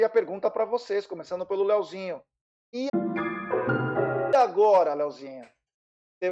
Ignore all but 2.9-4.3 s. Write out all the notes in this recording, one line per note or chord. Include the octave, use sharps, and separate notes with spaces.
E3 F3 G3 F4
D6 D#6 G#6 A6 C7 D7
F#4 A4 B4 C5
C3 D#3 G4 F6
F4 G4 G#4 C#5 D#5 E5